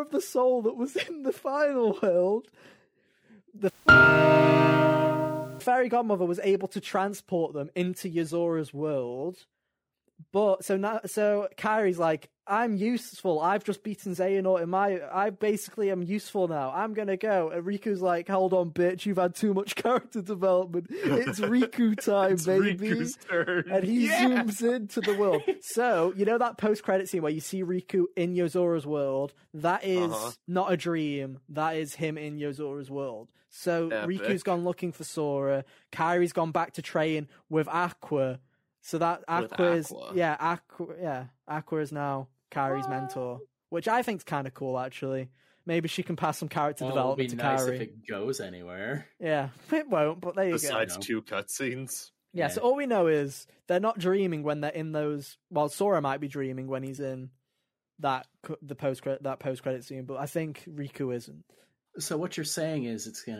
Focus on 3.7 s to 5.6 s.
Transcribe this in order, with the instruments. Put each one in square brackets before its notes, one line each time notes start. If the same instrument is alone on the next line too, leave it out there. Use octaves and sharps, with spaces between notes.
[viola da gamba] C3 D#3 [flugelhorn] D#4 [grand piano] F6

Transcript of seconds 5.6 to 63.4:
fairy godmother was able to transport them into Yozora's world. But so now, so Kairi's like, I'm useful. I've just beaten Xehanort in my. I basically am useful now. I'm gonna go. And Riku's like, hold on, bitch. You've had too much character development. It's Riku time, It's baby. Riku's turn. And he Yeah! zooms into the world. So, you know that post credit scene where you see Riku in Yozora's world? That is Uh-huh. not a dream. That is him in Yozora's world. So Epic. Riku's gone looking for Sora. Kairi's gone back to train with Aqua. So that With Aqua is Aqua. yeah, Aqua yeah, Aqua is now Kairi's mentor, which I think's kind of cool actually. Maybe she can pass some character Well, it'll be development to nice Kyrie. if it goes anywhere. Yeah, it won't, but there you go. Besides two cutscenes. Yeah, Yeah. so all we know is they're not dreaming when they're in those. Well, Sora might be dreaming when he's in that the post credit that post credit scene, but I think Riku isn't. So what you're saying is it's going